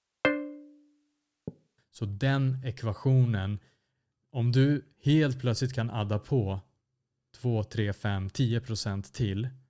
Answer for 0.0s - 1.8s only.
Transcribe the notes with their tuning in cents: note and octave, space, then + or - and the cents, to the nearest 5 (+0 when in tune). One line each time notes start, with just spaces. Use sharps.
D4 +0 C5 +0